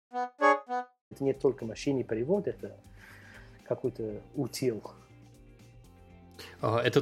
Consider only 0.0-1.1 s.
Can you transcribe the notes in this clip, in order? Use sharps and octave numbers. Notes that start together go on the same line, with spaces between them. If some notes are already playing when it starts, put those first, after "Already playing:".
B3
D4 G#4 C#5
B3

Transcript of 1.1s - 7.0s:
это не только машинный перевод, это какой-то утил. А, это